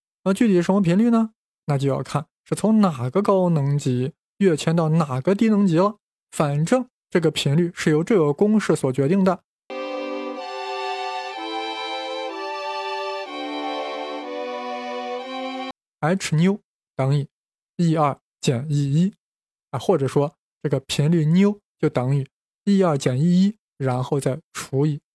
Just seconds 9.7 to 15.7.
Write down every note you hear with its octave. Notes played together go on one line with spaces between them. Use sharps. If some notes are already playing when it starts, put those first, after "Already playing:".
Already playing: B3 D4 G4 C5
G4 C5 F#5 A5
E4 A4 C5 G5
G4 D5 A5
A3 D4 F#4 C5 G5
B3 F#4 B4 D5
C4 F#4 C5 G5